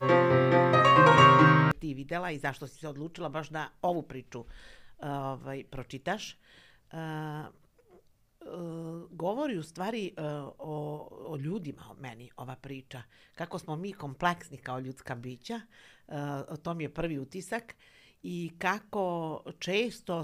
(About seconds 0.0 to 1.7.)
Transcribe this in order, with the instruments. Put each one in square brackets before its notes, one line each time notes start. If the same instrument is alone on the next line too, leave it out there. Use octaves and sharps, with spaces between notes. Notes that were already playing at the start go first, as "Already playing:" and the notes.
Already playing: [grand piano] C3 C#5
F3
C3
F3
C3 D#5
C#5
D#3 C5
A#4
C3 C#5
D#3